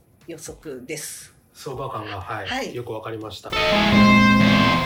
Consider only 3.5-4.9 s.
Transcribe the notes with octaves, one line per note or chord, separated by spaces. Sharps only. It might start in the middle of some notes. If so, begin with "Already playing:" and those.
A4 D#5
G#3 E4
A#2 G#3 C4 C5
E2 C5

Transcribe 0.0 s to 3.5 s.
予測です。相場感が、はい、はい、よくわかりました。